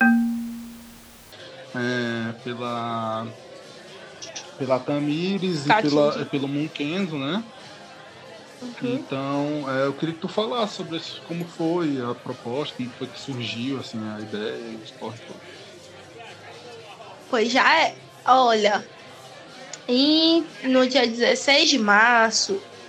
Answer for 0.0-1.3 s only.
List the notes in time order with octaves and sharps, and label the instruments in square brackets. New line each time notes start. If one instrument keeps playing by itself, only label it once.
[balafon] A#3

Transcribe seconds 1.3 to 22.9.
é, pela. Pela Tamires e pela, pelo Munkenzo, né? Uhum. Então, é, eu queria que tu falasse sobre isso, como foi a proposta, como foi que surgiu assim, a ideia e os corre todos. Pois já é. Olha, e no dia 16 de março,